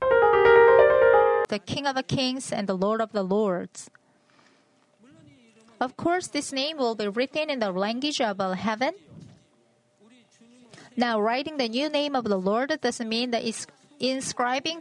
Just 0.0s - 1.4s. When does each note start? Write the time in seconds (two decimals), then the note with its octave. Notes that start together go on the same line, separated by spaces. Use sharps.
0.02 C5
0.11 A#4
0.22 G#4
0.33 G4
0.45 A#4
0.56 A#4
0.68 C5
0.79 D5
0.90 C5
1.02 A#4
1.13 G#4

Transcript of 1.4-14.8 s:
the King of Kings and the Lord of the Lords. Of course, this name will be written in the language of uh, heaven. Now, writing the new name of the Lord doesn't mean that it's inscribing